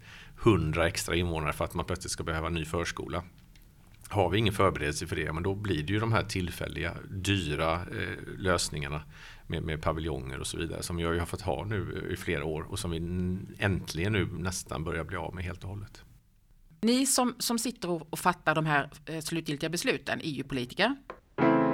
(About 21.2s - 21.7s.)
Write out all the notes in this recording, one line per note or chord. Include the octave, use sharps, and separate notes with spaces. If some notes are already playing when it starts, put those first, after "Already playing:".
C#3 E3 A3 C4 E4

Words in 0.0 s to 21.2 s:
hundra extra invånare för att man plötsligt ska behöva en ny förskola. Har vi ingen förberedelse för det, men då blir det ju de här tillfälliga, dyra eh, lösningarna med, med paviljonger och så vidare som jag har fått ha nu i flera år och som vi äntligen nu nästan börjar bli av med helt och hållet. Ni som, som sitter och, och fattar de här eh, slutgiltiga besluten är ju politiker.